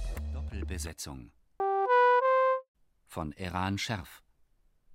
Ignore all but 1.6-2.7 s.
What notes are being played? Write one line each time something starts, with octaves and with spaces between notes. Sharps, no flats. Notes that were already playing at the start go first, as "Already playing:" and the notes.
Already playing: G4
B4
C5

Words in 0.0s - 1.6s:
Doppelbesetzung